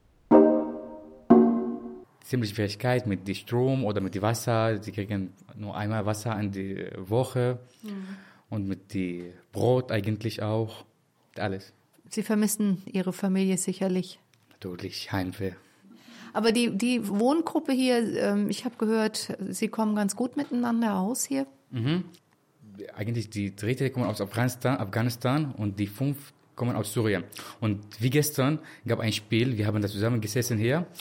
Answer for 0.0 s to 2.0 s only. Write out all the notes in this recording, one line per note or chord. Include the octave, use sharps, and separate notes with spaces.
A#3 D#4 G4 C5 D#5
A#3 D4 F#4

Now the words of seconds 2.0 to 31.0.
ziemlich Schwierigkeit mit dem Strom oder mit dem Wasser. Sie kriegen nur einmal Wasser in die Woche mhm. und mit dem Brot eigentlich auch. Alles. Sie vermissen Ihre Familie sicherlich. Natürlich, Heimweh. Aber die, die Wohngruppe hier, ähm, ich habe gehört, Sie kommen ganz gut miteinander aus hier. Mhm. Eigentlich die dritte kommen aus Afghanistan, Afghanistan und die fünf kommen aus Syrien. Und wie gestern gab ein Spiel, wir haben da zusammen gesessen hier